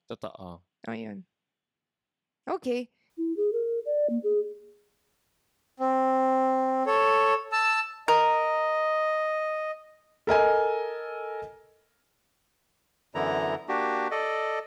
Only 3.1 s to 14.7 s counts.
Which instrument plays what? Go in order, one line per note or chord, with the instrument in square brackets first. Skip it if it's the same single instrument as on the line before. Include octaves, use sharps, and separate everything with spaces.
[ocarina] E4
G#4
A#4
D5
A#3
G#4
[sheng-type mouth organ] C4
A4 C#5
A5 E6
[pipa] A#4 [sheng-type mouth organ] D#5
[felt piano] A4 A#4 D#5 G#5
[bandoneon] F#2 D3 E3 B3 E4 A#5
A#3 D4 F#4 G4
A4 D5 D#5